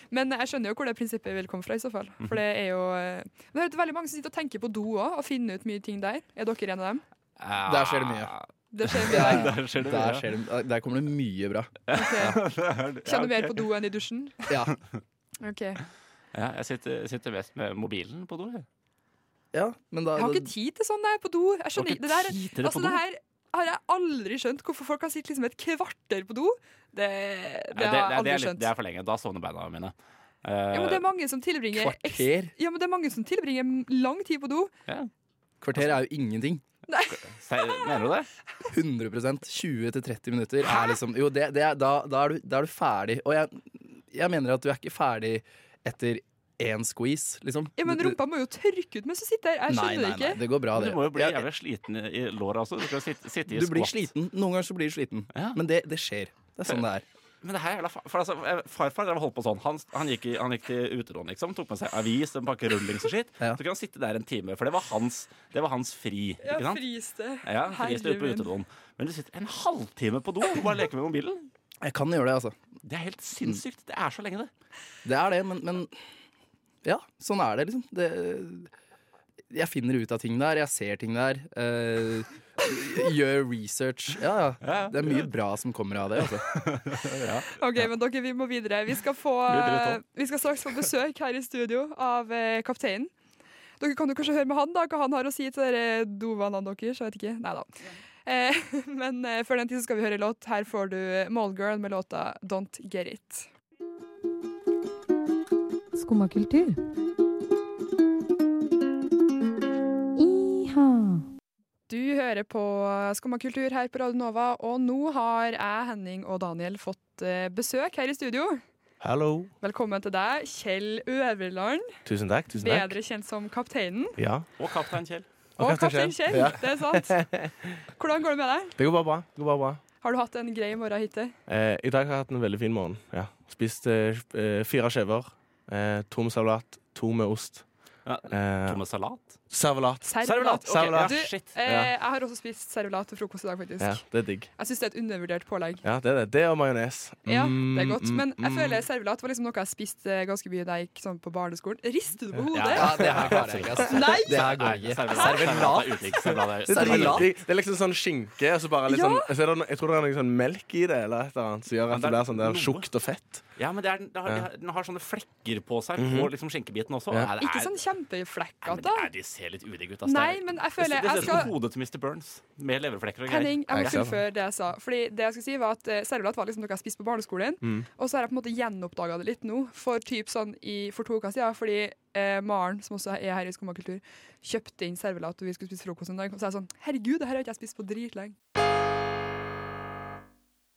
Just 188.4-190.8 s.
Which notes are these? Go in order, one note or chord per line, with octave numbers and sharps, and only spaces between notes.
G1 G#4 F5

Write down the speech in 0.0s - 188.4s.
Men jeg skjønner jo hvor det prinsippet vil komme fra. i så fall Mhm. For det er jo eh, Men det er veldig mange som sitter og tenker på do òg, og finner ut mye ting der. Er dere en av dem? Der skjer det mye. Det skjer mye der. Der skjer det Der, mye. skjer det, der kommer det mye bra. Okay. Kjenner du mer på do enn i dusjen? Ja, Ok Jeg Ja, jeg sitter, sitter mest med mobilen på do. jeg. Ja men da har ikke tid til sånn når jeg er på do. Jeg skjønner har ikke det der, tid til det altså, på do? det her har jeg aldri skjønt. Hvorfor folk har sittet liksom et kvarter på do. Det, det, har jeg aldri skjønt. det er for lenge. Da sovner beina mine. Uh, Ja, men det er mange som tilbringer Kvarter? Ja, men det er mange som tilbringer lang tid på do. ja. Kvarter er jo ingenting. Nei. Mener du det? 100% 20-30 minutter er liksom Jo, det, det er, da, da, er du, da er du ferdig. Og jeg, jeg mener at du er ikke ferdig etter én squeeze, liksom. Ja, Men rumpa må jo tørke ut mens du sitter der. Jeg Nei, skjønner nei, det ikke. nei, det går bra, det. Du må jo bli jævlig sliten i låret også. Du skal sitte, sitte i Du blir sliten. Noen ganger så blir du sliten. Ja. Men det, det skjer. Det er sånn det er. Men det her er for altså, eh, Farfar holdt på sånn. Han, han, gikk, han gikk til utedoen, liksom. Tok med seg avis, en pakke rullings og skitt. Ja. Så kunne han sitte der en time, for det var hans, det var hans fri. Ja, ikke sant? friste. Ja, friste ute på Herre Men du sitter en halvtime på do og bare leker med mobilen. Jeg kan gjøre det, altså. Det er helt sinnssykt. Det er så lenge, det. Det er det, men, men Ja, sånn er det, liksom. Det, jeg finner ut av ting der. Jeg ser ting der. Uh, gjør research. Ja, ja. Det er mye bra som kommer av det. Altså. Ok, men dere, vi må videre. Vi skal, få, vi skal straks få besøk her i studio av eh, kapteinen. Dere kan jo kanskje høre med han da, hva han har å si til dere dovanene deres. Jeg vet ikke. Nei da. Eh, men eh, før den tid skal vi høre låt. Her får du Målgirl med låta Don't Get It. Skumma kultur. Iha. Du hører på Skumma kultur her på Radio Nova, og nå har jeg, Henning og Daniel fått eh, besøk her i studio. Hallo. Velkommen til deg, Kjell Øverland, Tusen takk. tusen takk. bedre kjent som Kapteinen. Ja, Og kaptein Kjell. Og Kaptein Kaptein Kjell. Kjell, Ja. det er sant. Hvordan går det med deg? Det går bare bra. Det går bare bra. Har du hatt en grei morgen hittil? Eh, I dag har jeg hatt en veldig fin morgen. Ja. Spist eh, eh, fire skiver. Eh, to salat, to med ost. Ja, Eh, to med salat. Servelat. Servelat. Servelat. ja, Du, eh, jeg har også spist servelat til frokost i dag, faktisk. Ja, det er digg. Jeg syns det er et undervurdert pålegg. Ja, det er det. Det og majones. Ja, Mm, det er godt. mm, Men jeg mm. føler servelat var liksom noe jeg spiste ganske mye da jeg gikk sånn på barneskolen. Rister du på hodet? Ja, det her klarer jeg ikke. Altså. Nei! Det her går ikke. servelat. Servelat er. Servelat er- Det er, det liksom sånn skinke, og så bare litt Ja. sånn så er det, Jeg tror det er noe sånn melk i det, eller et eller annet, som gjør at det det blir sånn der noe. tjukt og fett. Ja, men det er, den, har, Ja. den har sånne flekker på seg Mhm. på liksom skinkebiten også. Ja. Det Ikke sånn kjempeflekkete. Er, ser litt udigg ut. ass. Nei, er- men jeg føler det ser ut som hodet til Mr. Burns med leverflekker og greier. Henning, jeg må Jeg fullføre det jeg sa. Fordi det jeg skulle si var at eh, Servelat var liksom noe jeg spiste på barneskolen. Mm. Og så har jeg på en måte gjenoppdaga det litt nå, for typ sånn i, for to uker siden. Fordi eh, Maren, som også er her i Skummakultur, kjøpte inn servelat og vi skulle spise frokost en dag. Og så er jeg sånn Herregud, det her har ikke jeg spist på dritlenge.